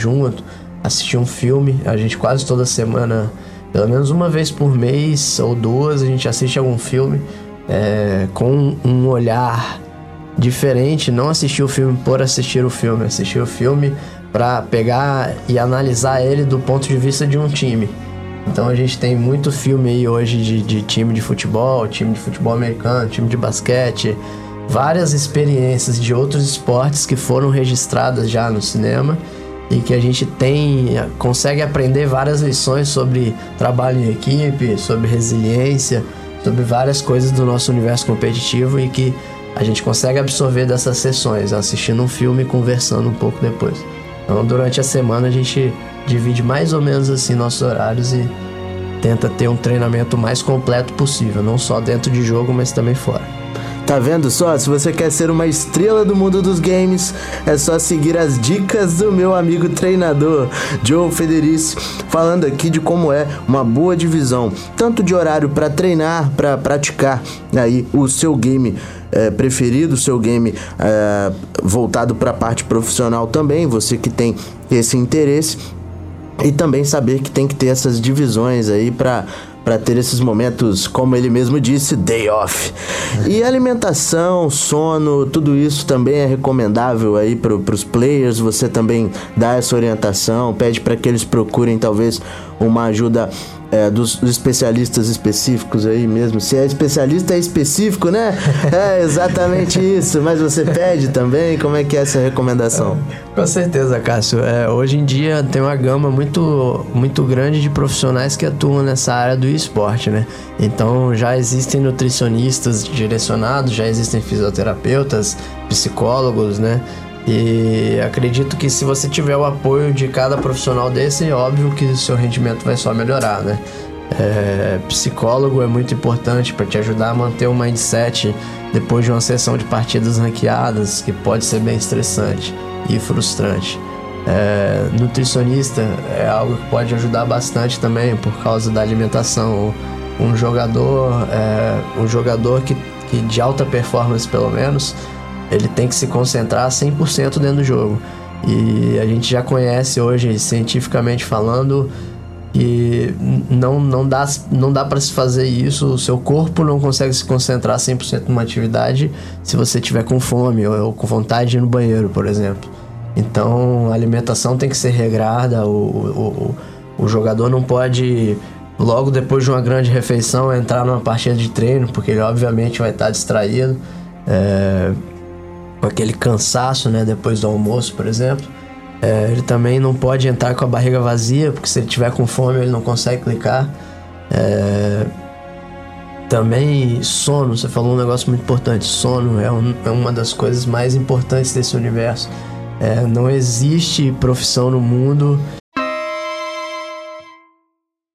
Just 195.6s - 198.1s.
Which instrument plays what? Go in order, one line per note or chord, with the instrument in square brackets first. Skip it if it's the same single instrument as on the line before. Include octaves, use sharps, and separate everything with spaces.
[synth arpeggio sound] C4 [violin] E4 C6 [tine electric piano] D#5 E6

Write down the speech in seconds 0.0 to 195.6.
junto, assistir um filme. A gente quase toda semana pelo menos uma vez por mês ou duas a gente assiste algum filme é, com um olhar diferente, não assistir o filme por assistir o filme, assistir o filme para pegar e analisar ele do ponto de vista de um time. Então a gente tem muito filme aí hoje de, de time de futebol, time de futebol americano, time de basquete, várias experiências de outros esportes que foram registradas já no cinema e que a gente tem consegue aprender várias lições sobre trabalho em equipe, sobre resiliência, sobre várias coisas do nosso universo competitivo e que a gente consegue absorver dessas sessões, assistindo um filme e conversando um pouco depois. Então, durante a semana a gente divide mais ou menos assim nossos horários e tenta ter um treinamento mais completo possível, não só dentro de jogo, mas também fora. Tá vendo só? Se você quer ser uma estrela do mundo dos games, é só seguir as dicas do meu amigo treinador Joe Federici, falando aqui de como é uma boa divisão, tanto de horário para treinar, para praticar aí o seu game é, preferido, o seu game é, voltado para a parte profissional também, você que tem esse interesse e também saber que tem que ter essas divisões aí para para ter esses momentos, como ele mesmo disse, day off. E alimentação, sono, tudo isso também é recomendável aí para os players. Você também dá essa orientação, pede para que eles procurem talvez uma ajuda é, dos, dos, especialistas específicos aí mesmo. Se é especialista, é específico, né? É exatamente isso. Mas você pede também? Como é que é essa recomendação? Com certeza, Cássio. É, hoje em dia tem uma gama muito, muito grande de profissionais que atuam nessa área do esporte, né? Então já existem nutricionistas direcionados, já existem fisioterapeutas, psicólogos, né? E acredito que se você tiver o apoio de cada profissional desse, é óbvio que seu rendimento vai só melhorar, né? É, psicólogo é muito importante para te ajudar a manter o mindset depois de uma sessão de partidas ranqueadas, que pode ser bem estressante e frustrante. É, nutricionista é algo que pode ajudar bastante também por causa da alimentação. Um jogador, é, um jogador que, que de alta performance pelo menos, ele tem que se concentrar 100% dentro do jogo. E a gente já conhece hoje, cientificamente falando, que não, não dá, não dá para se fazer isso, o seu corpo não consegue se concentrar 100% numa atividade se você tiver com fome ou, ou, com vontade de ir no banheiro, por exemplo. Então a alimentação tem que ser regrada, o, o, o, o jogador não pode, logo depois de uma grande refeição, entrar numa partida de treino, porque ele obviamente vai estar distraído. É, com aquele cansaço, né, depois do almoço, por exemplo. É, ele também não pode entrar com a barriga vazia, porque se ele tiver com fome ele não consegue clicar. É, também sono, você falou um negócio muito importante. Sono é, um, é uma das coisas mais importantes desse universo. É, não existe profissão no mundo